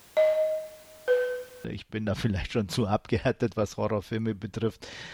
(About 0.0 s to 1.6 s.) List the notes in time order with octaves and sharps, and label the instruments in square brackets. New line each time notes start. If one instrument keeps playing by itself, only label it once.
[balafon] D#5
B4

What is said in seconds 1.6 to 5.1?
Ich bin da vielleicht schon zu abgehärtet, was Horrorfilme betrifft.